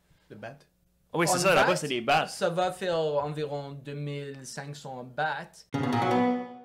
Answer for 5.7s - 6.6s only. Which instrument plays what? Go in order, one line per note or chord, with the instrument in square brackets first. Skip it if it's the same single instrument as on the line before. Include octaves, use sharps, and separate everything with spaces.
[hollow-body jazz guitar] C#3
B2
A#2
F#3
B3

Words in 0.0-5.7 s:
Bat? Ah oui, c'est En ça, là-bas, c'est des bahts. Ça va faire environ 2500 bahts.